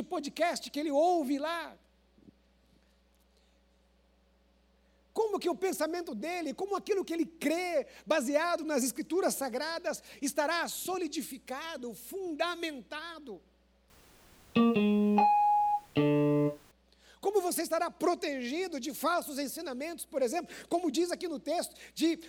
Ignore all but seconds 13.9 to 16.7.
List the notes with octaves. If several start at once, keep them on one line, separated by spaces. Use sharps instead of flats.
A#3
G#3
G#5
D3